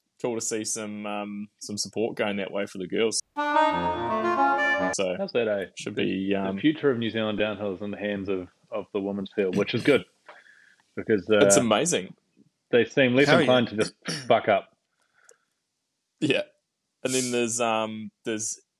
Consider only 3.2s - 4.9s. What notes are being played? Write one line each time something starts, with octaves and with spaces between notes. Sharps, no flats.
D4
D#4
F2
A#2
A3
F4
C#4
D5
F#2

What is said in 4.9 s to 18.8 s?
So How's that, eh? should The- be um, the future of New Zealand downhill is in the hands of, of the women's field, which is good because uh, it's amazing. they seem less Hell yeah. inclined to just fuck up. Yeah, and then there's um there's